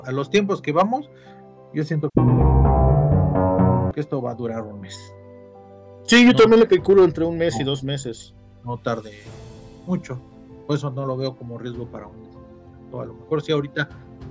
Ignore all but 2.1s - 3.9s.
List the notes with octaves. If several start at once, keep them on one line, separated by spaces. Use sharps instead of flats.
B2 D#3
D3
C2 D#3
C2
D3
F#2
F#2
F#2 B2 F#3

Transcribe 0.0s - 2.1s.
a, los tiempos que vamos, yo siento